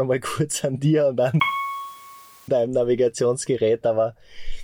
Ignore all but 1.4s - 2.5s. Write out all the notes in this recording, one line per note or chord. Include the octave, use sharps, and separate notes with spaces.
C#6